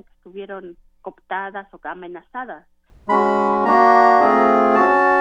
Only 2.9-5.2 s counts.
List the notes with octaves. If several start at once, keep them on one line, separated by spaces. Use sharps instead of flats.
G#3 C#4 F#4 B5
A#3 D4 F#4 A#5
A3 C4 F4 G#4
C#4 F#4 A5